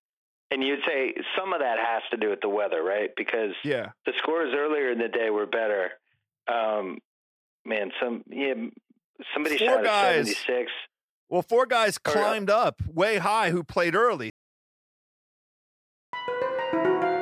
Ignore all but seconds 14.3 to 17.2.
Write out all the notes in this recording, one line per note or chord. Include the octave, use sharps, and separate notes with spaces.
B5
B4
C5
A#5
E4
F#4
F5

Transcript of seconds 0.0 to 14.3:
And you'd say some of that has to do with the weather, right? Because yeah. the scores earlier in the day were better. Um, man, some yeah, somebody four shot guys, 76. Well, four guys climbed up way high who played early.